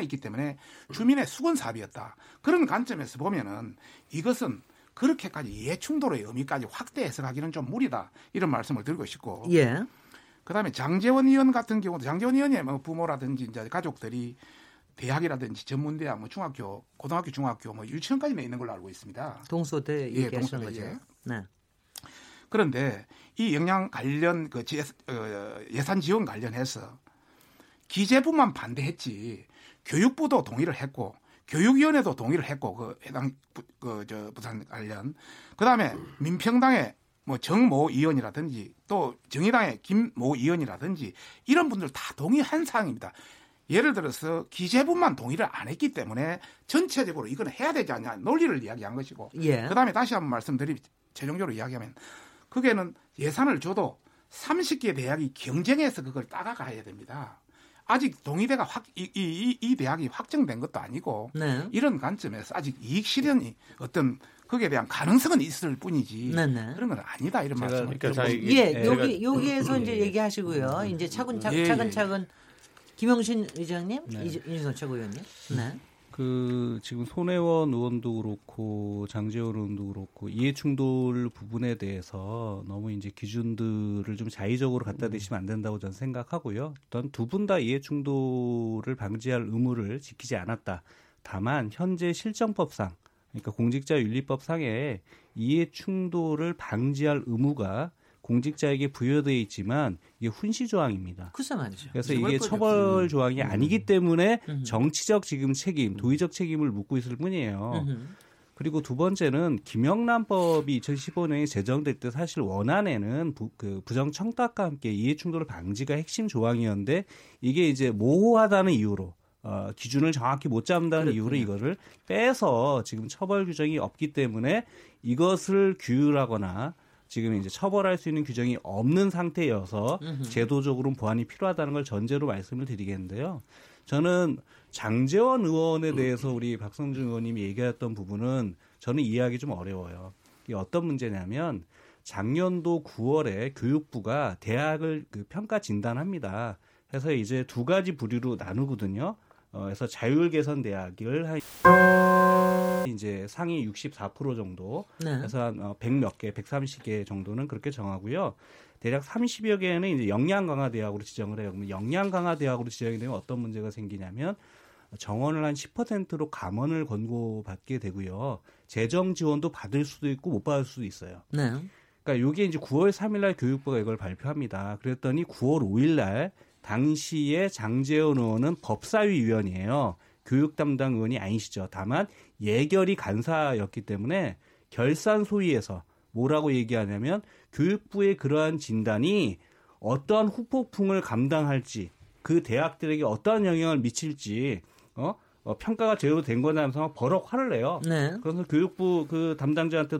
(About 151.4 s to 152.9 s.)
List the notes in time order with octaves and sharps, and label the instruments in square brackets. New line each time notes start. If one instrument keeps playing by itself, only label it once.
[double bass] F#3 [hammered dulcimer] C5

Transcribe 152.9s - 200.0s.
이제 상위 64% 정도 네. 그래서 한 어, 100몇 개, 130개 정도는 그렇게 정하고요. 대략 30여 개는 이제 역량 강화 대학으로 지정을 해요. 그러면 역량 강화 대학으로 지정이 되면 어떤 문제가 생기냐면 정원을 한 10%로 감원을 권고받게 되고요. 재정 지원도 받을 수도 있고 못 받을 수도 있어요. 네. 그러니까 요게 이제 9월 3일 날 교육부가 이걸 발표합니다. 그랬더니 9월 5일 날 당시에 장재원 의원은 법사위 위원이에요. 교육 담당 의원이 아니시죠. 다만 예결위 간사였기 때문에 결산 소위에서 뭐라고 얘기하냐면 교육부의 그러한 진단이 어떠한 후폭풍을 감당할지 그 대학들에게 어떠한 영향을 미칠지 어, 어, 평가가 제대로 된 거냐면서 버럭 화를 내요. 네. 그래서 교육부 그 담당자한테